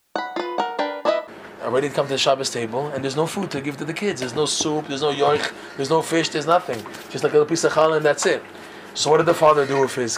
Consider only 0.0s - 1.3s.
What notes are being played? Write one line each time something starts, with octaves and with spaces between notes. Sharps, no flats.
F#5 B5
F4 B4
A#4 F#5
D4 A#4 B4 G5
D4 E4 B4 D#5 E5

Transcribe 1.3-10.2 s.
already to come to the Shabbos table, and there's no food to give to the kids. There's no soup, there's no yorch, there's no fish, there's nothing. Just like a little piece of challah, and that's it. So what did the father do with his